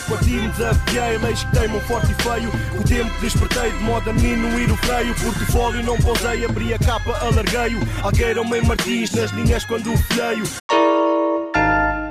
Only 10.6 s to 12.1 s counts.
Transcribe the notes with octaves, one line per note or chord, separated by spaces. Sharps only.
E4 G#4 A#4 D5 A#5 C#6
G#1 D#4 F5 A5 F6 A6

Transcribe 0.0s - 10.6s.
Parti-me, desafiei, leis que teimam forte e feio. O tempo despertei de modo a diminuir o freio. Portfólio não pousei, abri a capa, alarguei-o. Algueiram-me Martins nas linhas quando o folheio